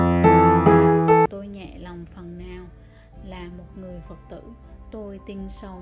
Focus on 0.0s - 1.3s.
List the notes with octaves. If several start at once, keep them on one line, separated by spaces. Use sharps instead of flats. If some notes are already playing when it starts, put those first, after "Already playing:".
Already playing: F2
E3 A4
E3 G#4
A4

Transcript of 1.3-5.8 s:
tôi nhẹ lòng phần nào, là một người phật tử tôi tin sâu